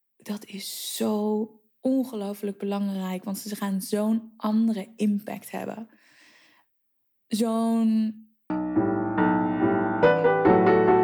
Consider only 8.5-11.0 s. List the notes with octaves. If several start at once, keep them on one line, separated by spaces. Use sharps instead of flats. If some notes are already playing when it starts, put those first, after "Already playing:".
Already playing: B1
A2 G3
B1
A2 G3
A1 B4 D5
G4 B4
A2 F#3 A3 F#4 A4
F#4 A4
F#4 A4